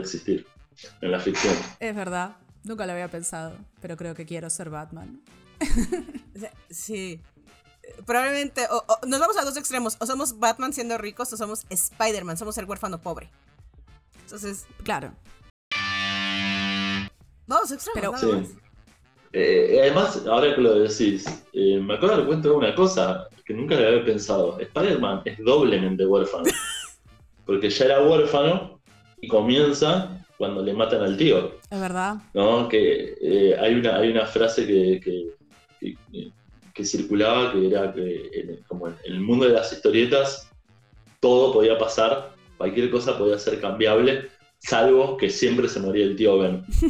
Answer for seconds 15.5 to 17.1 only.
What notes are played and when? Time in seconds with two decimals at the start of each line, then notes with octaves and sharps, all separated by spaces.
15.73 G2 D5